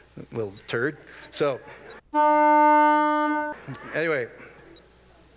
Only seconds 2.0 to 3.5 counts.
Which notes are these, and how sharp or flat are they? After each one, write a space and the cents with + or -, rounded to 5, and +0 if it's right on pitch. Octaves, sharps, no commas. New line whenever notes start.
D4 +40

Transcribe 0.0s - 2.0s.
little turd. So,